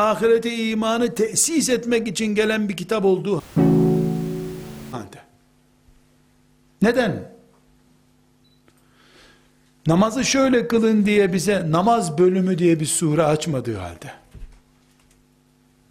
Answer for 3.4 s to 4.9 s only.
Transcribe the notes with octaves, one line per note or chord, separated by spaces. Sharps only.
C#3 E3 A3 C#4 F#4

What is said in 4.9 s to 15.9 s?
halde. Neden? Namazı şöyle kılın diye bize namaz bölümü diye bir sure açmadığı halde.